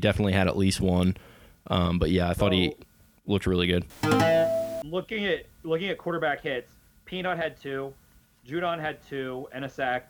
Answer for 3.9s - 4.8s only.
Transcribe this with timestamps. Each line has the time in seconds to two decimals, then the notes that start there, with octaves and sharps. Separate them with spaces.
4.03 D#3
4.11 C4
4.20 E3